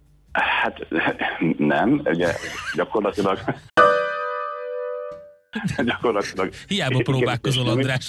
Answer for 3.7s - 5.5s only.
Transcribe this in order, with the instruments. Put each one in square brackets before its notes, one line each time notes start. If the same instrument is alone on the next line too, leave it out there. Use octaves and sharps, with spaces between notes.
[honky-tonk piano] B4 D5 D6 D#6 F#6 G6